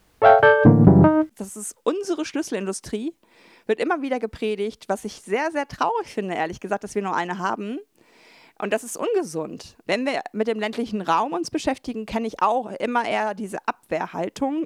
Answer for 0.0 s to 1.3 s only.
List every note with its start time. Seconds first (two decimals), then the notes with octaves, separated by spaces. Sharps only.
0.22 A4 C#5 E5 F5 G5
0.43 A4 D5 G6
0.65 A2 D3 E3 A#3
0.87 F#2 C#3 E3 F#3 G3
1.04 D#4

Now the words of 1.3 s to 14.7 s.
Das ist unsere Schlüsselindustrie. Wird immer wieder gepredigt, was ich sehr, sehr traurig finde, ehrlich gesagt, dass wir nur eine haben. Und das ist ungesund. Wenn wir mit dem ländlichen Raum uns beschäftigen, kenne ich auch immer eher diese Abwehrhaltung.